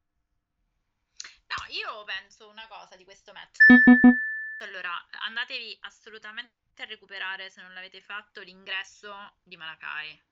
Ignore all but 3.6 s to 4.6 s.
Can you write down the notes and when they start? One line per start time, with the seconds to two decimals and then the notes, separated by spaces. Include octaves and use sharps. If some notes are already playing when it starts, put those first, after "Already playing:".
Already playing: A6
3.70 B3
3.87 B3
4.04 B3